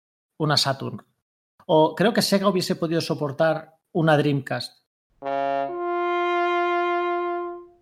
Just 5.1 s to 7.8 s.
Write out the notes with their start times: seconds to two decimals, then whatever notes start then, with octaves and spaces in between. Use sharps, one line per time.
5.23 C#3
5.70 F4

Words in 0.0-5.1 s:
una Saturn. O creo que Sega hubiese podido soportar una Dreamcast.